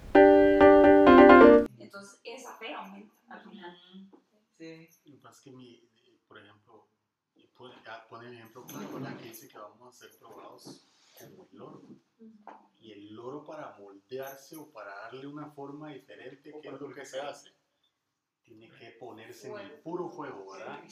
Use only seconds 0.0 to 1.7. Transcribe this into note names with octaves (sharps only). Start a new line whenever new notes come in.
D4 G4
D4 G4
D4 G4
C4 F4
D4 G4
C4 F4
A#3 D4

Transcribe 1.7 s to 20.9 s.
Entonces esa fe aumenta al final. Sí. Lo que pasa es que, mi, por ejemplo, y pone, ah, el ejemplo con Nicolás que dice que vamos a ser probados como el loro. Y el loro para moldearse o para darle una forma diferente, ¿qué es lo que se hace? Tiene que ponerse en el puro fuego, ¿verdad?